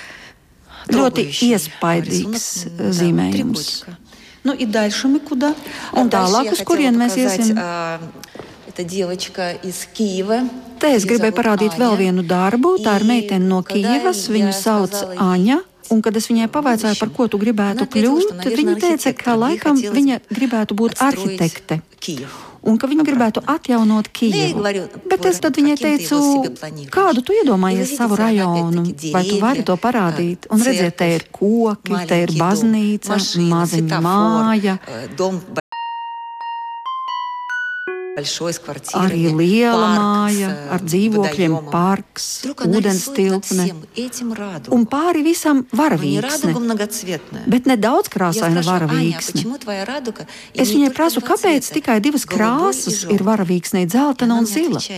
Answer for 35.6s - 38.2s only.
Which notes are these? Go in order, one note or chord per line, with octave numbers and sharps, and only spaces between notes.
A#5
A#5
C6
B5
F#6
F#4